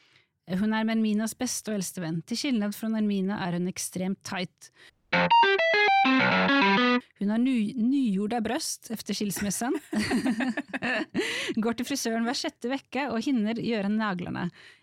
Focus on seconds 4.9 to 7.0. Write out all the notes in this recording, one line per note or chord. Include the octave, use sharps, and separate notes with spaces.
F2
A#5
G4
E5
G#4
G5
C4
B1
F#2
C#4
G3
B3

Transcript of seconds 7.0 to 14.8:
Hun har ny, nygjorda brøst efter skilsmissen. Går til frisøren hver sjette uke og hinner gjøre naglene.